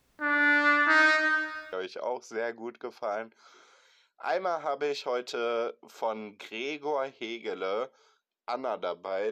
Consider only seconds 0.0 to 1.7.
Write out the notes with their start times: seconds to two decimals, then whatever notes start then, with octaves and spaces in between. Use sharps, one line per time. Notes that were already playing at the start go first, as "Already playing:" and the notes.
0.21 D4
0.88 D#4